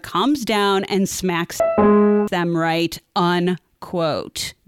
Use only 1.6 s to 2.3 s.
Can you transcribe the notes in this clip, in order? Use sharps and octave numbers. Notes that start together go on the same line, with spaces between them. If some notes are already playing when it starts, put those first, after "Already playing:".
Already playing: E5
G#3